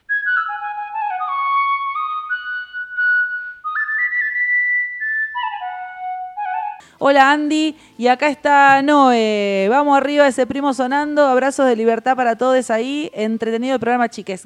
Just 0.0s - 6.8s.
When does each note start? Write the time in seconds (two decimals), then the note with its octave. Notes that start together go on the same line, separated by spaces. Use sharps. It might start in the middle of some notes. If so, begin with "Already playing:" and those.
0.09 G#6
0.26 F#6
0.37 E6
0.48 G#5
0.60 G#5
0.76 G#5
0.93 A5
1.02 G#5
1.10 F#5
1.20 D#6
1.28 C#6
1.86 C#6
1.96 D#6
2.30 F#6
2.97 F#6
3.65 D#6
3.76 A6
3.88 A6
3.98 B6
4.11 B6
4.21 A6
4.34 B6
5.01 A6
5.35 B5
5.43 A5
5.51 G#5
5.61 F#5
6.37 G#5
6.45 F#5
6.54 A5
6.62 G#5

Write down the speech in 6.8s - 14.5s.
Hola Andy. Y acá está Noé. Vamos arriba, ese primo sonando. Abrazos de libertad para todos ahí. Entretenido el programa, chiques.